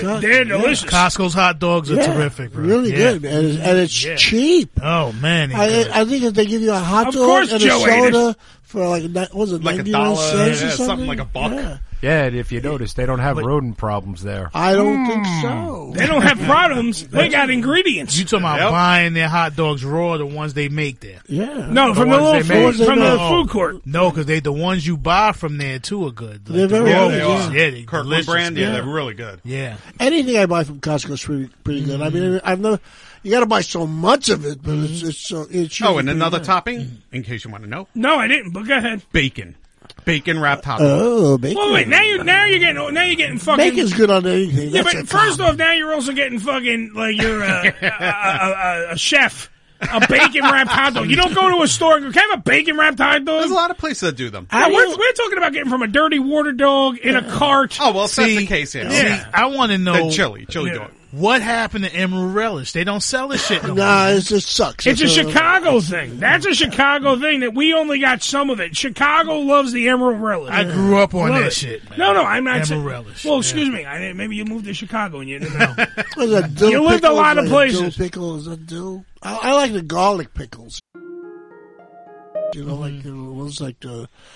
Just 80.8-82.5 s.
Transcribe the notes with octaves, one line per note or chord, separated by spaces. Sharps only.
F4
G#4
A#4
F5
G#4
D#5